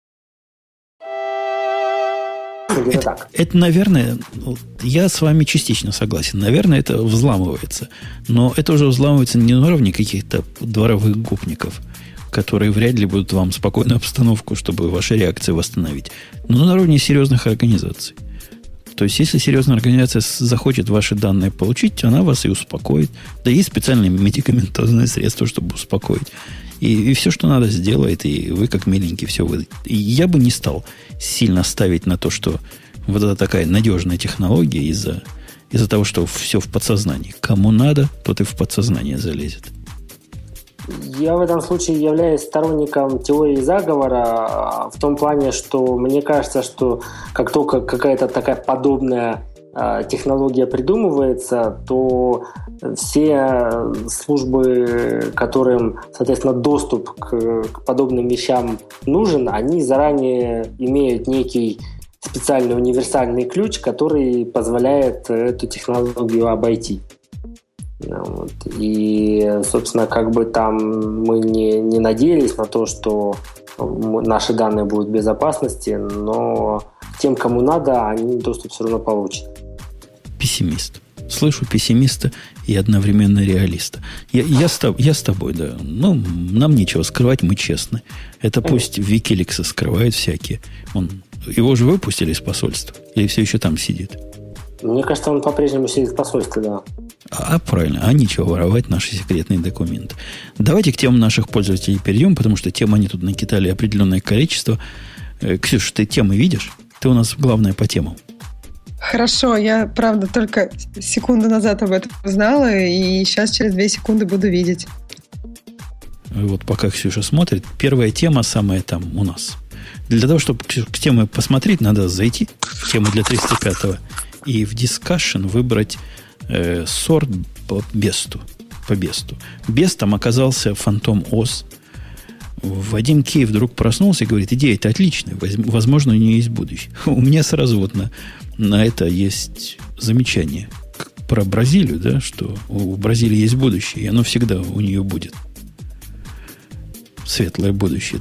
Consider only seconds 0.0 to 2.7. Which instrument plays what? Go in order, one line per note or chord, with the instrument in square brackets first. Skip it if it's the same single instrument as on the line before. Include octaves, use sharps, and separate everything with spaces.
[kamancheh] G4 E5